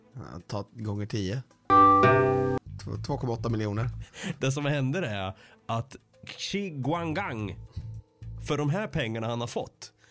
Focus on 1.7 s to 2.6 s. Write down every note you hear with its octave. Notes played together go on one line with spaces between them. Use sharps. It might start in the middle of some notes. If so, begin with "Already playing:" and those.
Already playing: G2 G4
C3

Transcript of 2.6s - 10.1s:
2,8 miljoner. Det som händer är att Xi Guanggang, för de här pengarna han har fått,